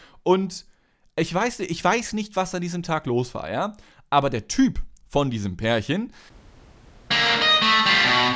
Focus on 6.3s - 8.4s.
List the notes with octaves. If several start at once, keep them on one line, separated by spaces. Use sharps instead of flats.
D3 A#3
D#5
A3
G3 F4
B2